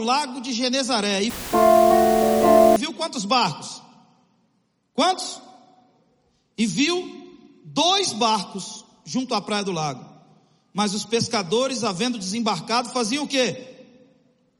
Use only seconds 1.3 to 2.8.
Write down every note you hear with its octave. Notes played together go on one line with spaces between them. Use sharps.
A3 F4
F#4
D5
D4 F4 E5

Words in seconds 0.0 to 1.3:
lago de Genezaré e